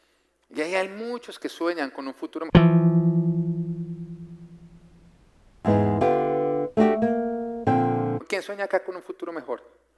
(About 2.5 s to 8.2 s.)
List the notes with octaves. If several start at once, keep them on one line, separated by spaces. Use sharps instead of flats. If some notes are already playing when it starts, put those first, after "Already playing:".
E3 F3
E2 G#2 G#3 B3
D3 B3 F4 G4
A3 D4 F#4 G4
A#3
A#2 D3 F3 C4 G5